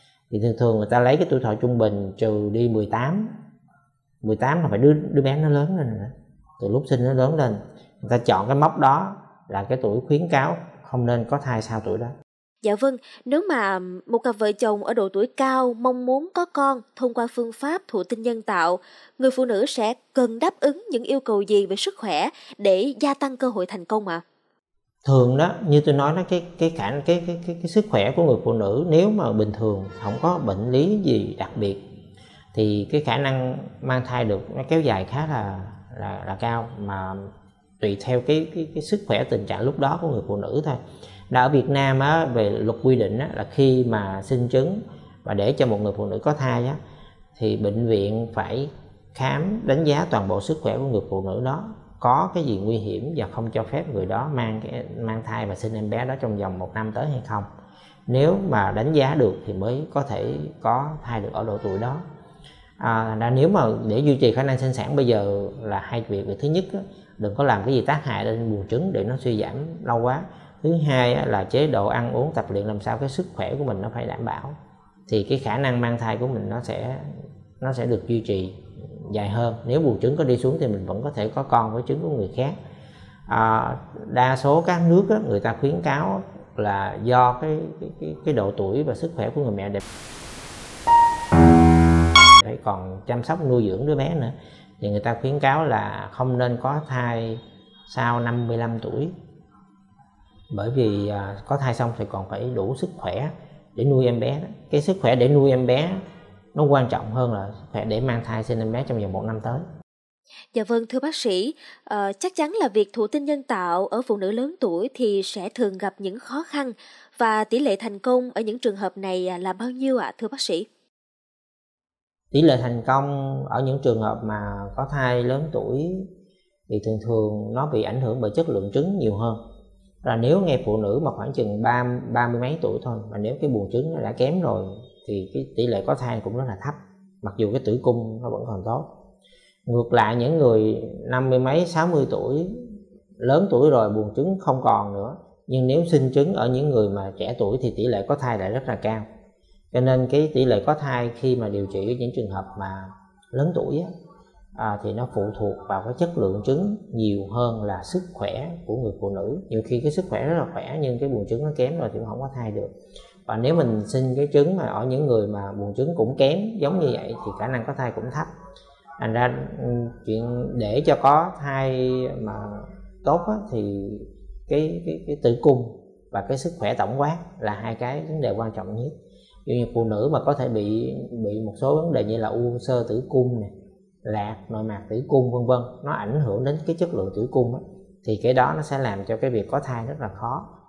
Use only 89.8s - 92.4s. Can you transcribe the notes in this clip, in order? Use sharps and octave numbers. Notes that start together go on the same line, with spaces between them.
A#5
E2
C6 C#6 F6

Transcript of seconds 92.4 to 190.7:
phải còn chăm sóc nuôi dưỡng đứa bé nữa thì người ta khuyến cáo là không nên có thai sau 55 tuổi bởi vì à, có thai xong thì còn phải đủ sức khỏe để nuôi em bé đó. cái sức khỏe để nuôi em bé nó quan trọng hơn là sức khỏe để mang thai sinh em bé trong vòng một năm tới Dạ vâng thưa bác sĩ, uh, chắc chắn là việc thụ tinh nhân tạo ở phụ nữ lớn tuổi thì sẽ thường gặp những khó khăn và tỷ lệ thành công ở những trường hợp này à, là bao nhiêu ạ à, thưa bác sĩ? Tỷ lệ thành công ở những trường hợp mà có thai lớn tuổi thì thường thường nó bị ảnh hưởng bởi chất lượng trứng nhiều hơn. Là nếu nghe phụ nữ mà khoảng chừng ba ba mươi mấy tuổi thôi, mà nếu cái buồng trứng nó đã kém rồi thì cái tỷ lệ có thai cũng rất là thấp, mặc dù cái tử cung nó vẫn còn tốt. Ngược lại, những người năm mươi mấy, sáu mươi tuổi, lớn tuổi rồi buồng trứng không còn nữa, nhưng nếu sinh trứng ở những người mà trẻ tuổi thì tỷ lệ có thai lại rất là cao cho nên cái tỷ lệ có thai khi mà điều trị với những trường hợp mà lớn tuổi á, à, thì nó phụ thuộc vào cái chất lượng trứng nhiều hơn là sức khỏe của người phụ nữ. Nhiều khi cái sức khỏe rất là khỏe nhưng cái buồng trứng nó kém rồi thì cũng không có thai được. Và nếu mình sinh cái trứng mà ở những người mà buồng trứng cũng kém giống như vậy thì khả năng có thai cũng thấp. Thành ra ừ, chuyện để cho có thai mà tốt á, thì cái, cái cái tử cung và cái sức khỏe tổng quát là hai cái vấn đề quan trọng nhất như phụ nữ mà có thể bị bị một số vấn đề như là u sơ tử cung này lạc nội mạc tử cung vân vân nó ảnh hưởng đến cái chất lượng tử cung đó. thì cái đó nó sẽ làm cho cái việc có thai rất là khó